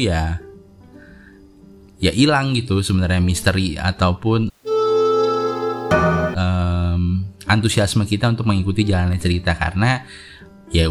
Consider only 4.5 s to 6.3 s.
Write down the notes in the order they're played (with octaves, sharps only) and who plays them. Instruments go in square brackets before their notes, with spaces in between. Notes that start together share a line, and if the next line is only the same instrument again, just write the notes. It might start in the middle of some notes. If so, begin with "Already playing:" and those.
[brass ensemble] A#2 C4 G#4 [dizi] A4
[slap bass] E2 F#3 [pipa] F#4 D5 D#5